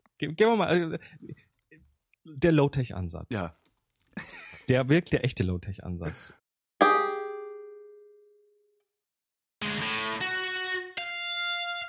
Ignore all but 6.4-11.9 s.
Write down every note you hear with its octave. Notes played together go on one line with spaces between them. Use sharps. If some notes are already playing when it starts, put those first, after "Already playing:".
G4 G#4
D2 G#3
A2
F#4
F5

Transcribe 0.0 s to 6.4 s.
ge- gehen wir mal, äh, der Low-Tech-Ansatz. Ja. Der wirkt der echte Low-Tech-Ansatz.